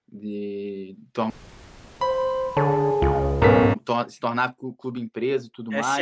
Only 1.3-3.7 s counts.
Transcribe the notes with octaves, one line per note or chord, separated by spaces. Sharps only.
C5 B5
D3 G#4 A4 C#5 A5
C#2 F4
B1 G#2 B3 C#4 A4 A#4 B6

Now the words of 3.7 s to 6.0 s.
se tornar clube empresa e tudo SA, mais.